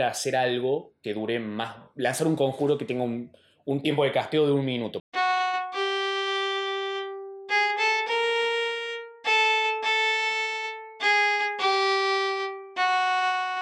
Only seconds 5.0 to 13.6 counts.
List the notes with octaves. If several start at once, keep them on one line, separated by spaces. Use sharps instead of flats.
F#4
G4
G#4
A4
A#4
A4
A4
G#4
G4
F#4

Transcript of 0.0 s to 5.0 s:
a hacer algo que dure más, lanzar un conjuro que tenga un, un tiempo de casteo de un minuto,